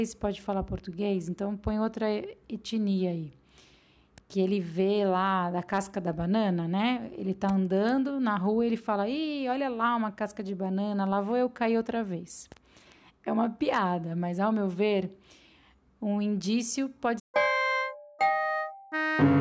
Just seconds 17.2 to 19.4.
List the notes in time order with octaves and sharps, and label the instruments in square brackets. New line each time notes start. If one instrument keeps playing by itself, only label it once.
[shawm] C5 [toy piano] D5 G#5
[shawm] D#5 [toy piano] G5
[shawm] D#4
[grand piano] G1 C#3